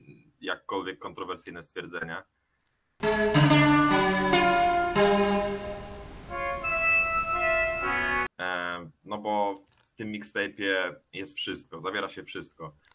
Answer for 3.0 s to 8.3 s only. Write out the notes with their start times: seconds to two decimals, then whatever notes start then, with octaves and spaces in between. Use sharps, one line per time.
3.03 G#3
3.34 C#3
3.50 D4
3.91 F#3
4.33 F4
4.95 G3
6.30 F4 C#5
6.64 E5 E6
7.33 F4 E5
7.83 B3 C#4 F#4